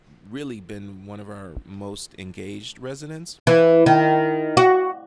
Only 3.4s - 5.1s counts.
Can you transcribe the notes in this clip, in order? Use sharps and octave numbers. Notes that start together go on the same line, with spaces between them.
E3
D#3
F#4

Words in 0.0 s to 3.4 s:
really been one of our most engaged residents.